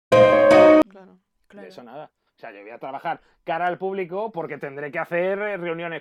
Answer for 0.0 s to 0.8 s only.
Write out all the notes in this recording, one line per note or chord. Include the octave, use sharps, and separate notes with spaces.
C4 D#4 C5
C#5
D#4 F#4 D#5